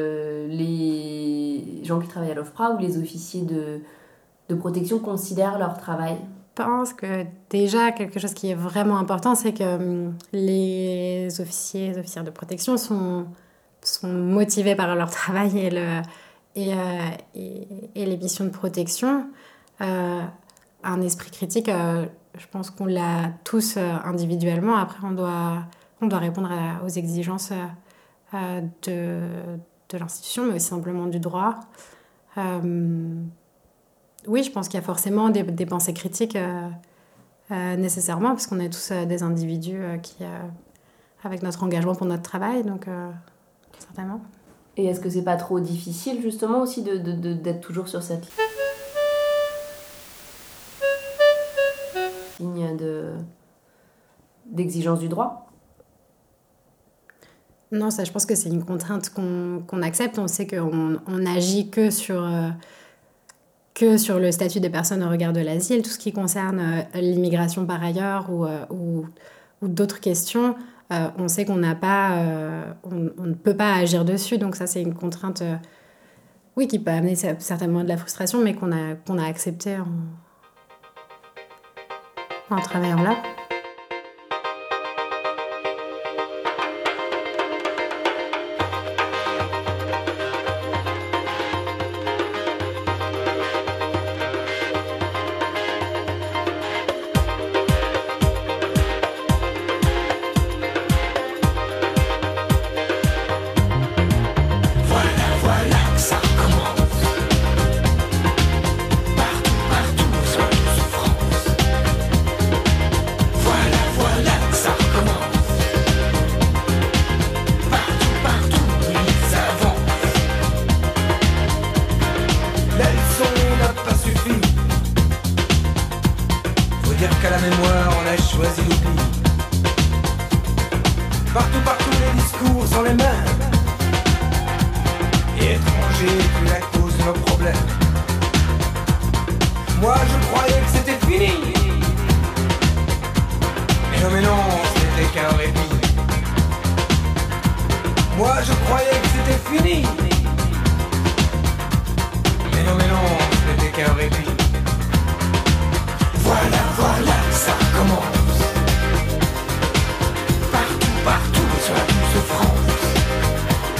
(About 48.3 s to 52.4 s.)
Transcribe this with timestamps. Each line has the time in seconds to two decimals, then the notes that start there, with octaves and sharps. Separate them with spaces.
48.39 A4
48.58 C#5
48.95 D5
50.82 C#5
51.20 D5
51.57 C#5
51.95 F#4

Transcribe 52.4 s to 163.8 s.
ligne de d'exigence du droit? Non, ça, je pense que c'est une contrainte qu'on accepte. On sait qu'on on agit que sur que sur le statut des personnes au regard de l'asile, tout ce qui concerne euh, l'immigration par ailleurs ou, euh, d'autres questions, euh, on sait qu'on n'a pas, on, ne peut pas agir dessus. Donc ça, c'est une contrainte, oui, qui peut amener certainement de la frustration, mais qu'on a, qu'on a accepté en, en travaillant là. Qu'à la mémoire on a choisi l'oubli. Partout, partout les discours sont les mêmes. Et étranger est la cause de nos problèmes. Moi je croyais que c'était fini. Mais non, mais non, c'était qu'un répit. Moi je croyais que c'était fini. Mais non, mais non, c'était qu'un répit. Voilà, voilà, ça commence. Partout, partout sur la douce France.